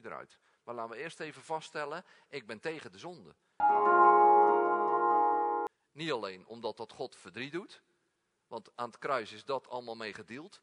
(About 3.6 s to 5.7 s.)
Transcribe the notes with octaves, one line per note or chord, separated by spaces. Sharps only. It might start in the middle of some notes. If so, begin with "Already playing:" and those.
Already playing: D#4 D#5 F5 G#5 A#5
G#4 C#5
G#3
F4 A#4
G#3
G#4 C#5
D#4 A#4
G#4
D#4 F4 A#4
G#3
G#3 F4 A#4
D#4
D#4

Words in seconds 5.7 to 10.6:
Niet alleen omdat dat God verdriet doet. Want aan het kruis is dat allemaal mee gedeeld.